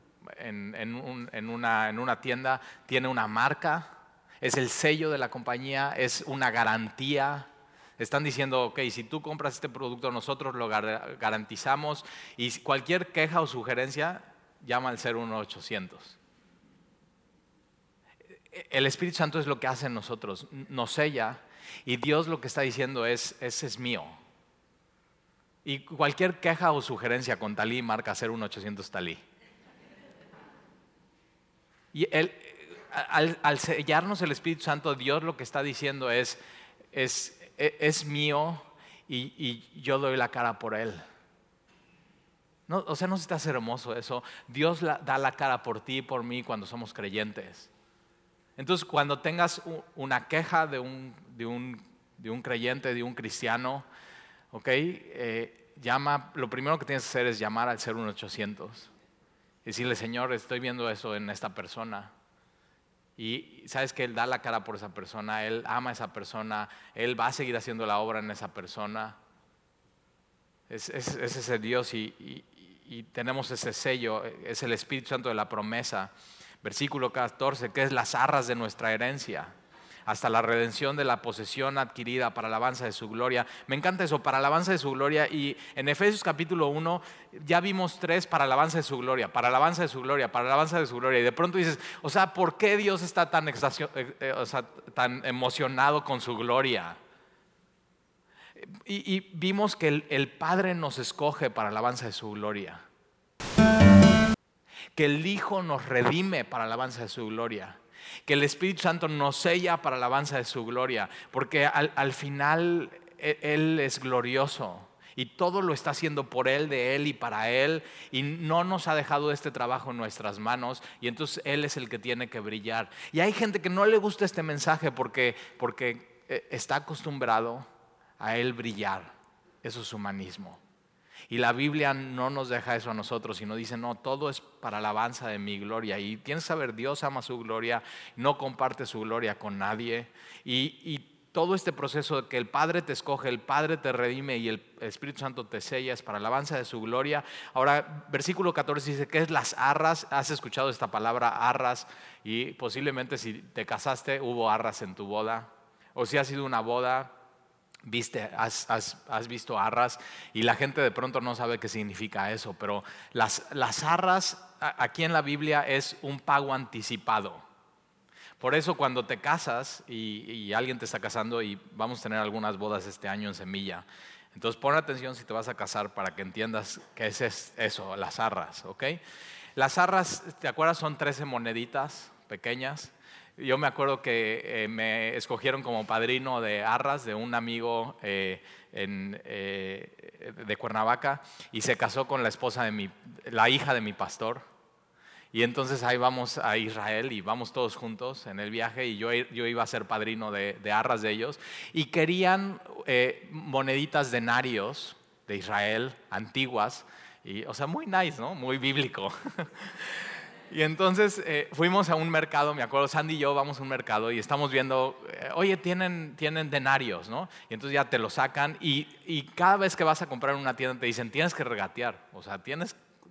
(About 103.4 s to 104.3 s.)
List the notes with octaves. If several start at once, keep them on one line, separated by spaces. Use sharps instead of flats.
A3
G2
A3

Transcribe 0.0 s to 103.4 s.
en, en, una, en una tienda, tiene una marca, es el sello de la compañía, es una garantía, están diciendo, ok, si tú compras este producto, nosotros lo garantizamos y cualquier queja o sugerencia, llama al 01800. El Espíritu Santo es lo que hace en nosotros, nos sella y Dios lo que está diciendo es, ese es mío. Y cualquier queja o sugerencia con Talí marca 01800 Talí. Y al, al sellarnos el Espíritu Santo, Dios lo que está diciendo es, es es mío y, yo doy la cara por él. No, o sea, no se te hace hermoso eso. Dios da la cara por ti y por mí cuando somos creyentes. Entonces, cuando tengas una queja de un creyente, de un cristiano, ¿ok? Eh, llama, lo primero que tienes que hacer es llamar al 01800. Y decirle, Señor, estoy viendo eso en esta persona. Y sabes que Él da la cara por esa persona, Él ama a esa persona, Él va a seguir haciendo la obra en esa persona. Es, es, es ese Dios y, tenemos ese sello, es el Espíritu Santo de la promesa. Versículo 14, que es las arras de nuestra herencia hasta la redención de la posesión adquirida para alabanza de su gloria. Me encanta eso, para alabanza de su gloria. Y en Efesios capítulo 1 ya vimos tres para alabanza de su gloria, para alabanza de su gloria, para alabanza de su gloria. Y de pronto dices, o sea, ¿por qué Dios está tan, eh, eh, tan emocionado con su gloria? Y, y vimos que el, el Padre nos escoge para alabanza de su gloria,